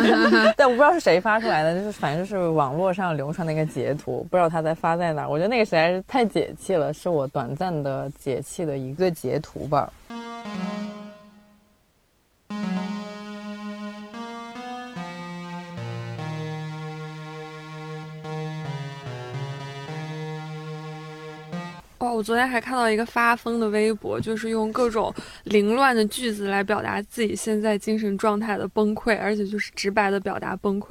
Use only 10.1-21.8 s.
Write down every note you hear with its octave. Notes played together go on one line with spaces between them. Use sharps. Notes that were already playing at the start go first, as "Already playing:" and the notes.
Already playing: A#3
G#3
F#3
G#3
G#3
F#3
G#3
A#3
B3
F3
A#2
D#3
D#3
C#3
B2
C#3
C#3
D#3
F3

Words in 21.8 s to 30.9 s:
哦，我昨天还看到一个发疯的微博，就是用各种凌乱的句子来表达自己现在精神状态的崩溃，而且就是直白的表达崩溃。